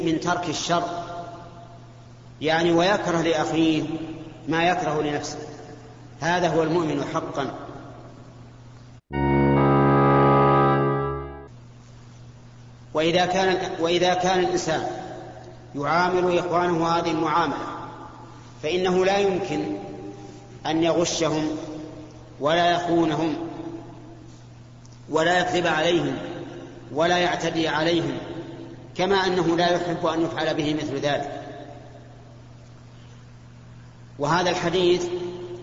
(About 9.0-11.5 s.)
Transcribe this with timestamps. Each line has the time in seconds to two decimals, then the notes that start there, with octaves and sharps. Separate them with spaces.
9.13 C#2 F#5 A#5
9.55 E4 G4 G#4